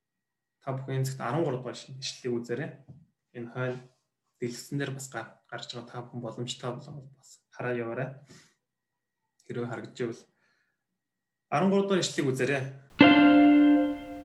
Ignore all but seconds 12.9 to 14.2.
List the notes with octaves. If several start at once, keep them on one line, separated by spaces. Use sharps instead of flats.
D4 C5 F5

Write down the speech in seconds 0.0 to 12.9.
Та бүхэн энэ цагт 13 дугаар ишлэлийг үзээрэй. Энэ хойно дэлгэсэн дээр бас гарч байгаа та бүхэн боломжтой бол бас хараа яваарай. Хэрвээ харагдж байвал 13 дугаар ишлэлийг үзээрэй.